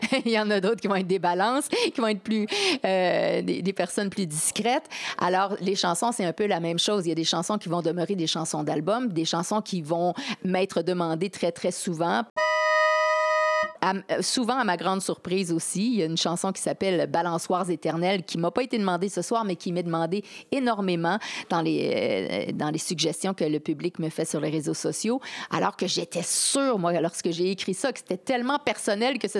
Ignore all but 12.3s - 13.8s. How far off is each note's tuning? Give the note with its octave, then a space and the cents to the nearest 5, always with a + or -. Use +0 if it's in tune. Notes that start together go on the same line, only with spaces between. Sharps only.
D#5 +0 B5 +0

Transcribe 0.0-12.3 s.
Il y en a d'autres qui vont être des balances, qui vont être plus euh, des, personnes plus discrètes. Alors, les chansons, c'est un peu la même chose. Il y a des chansons qui vont demeurer des chansons d'album, des chansons qui vont m'être demandées très, très souvent.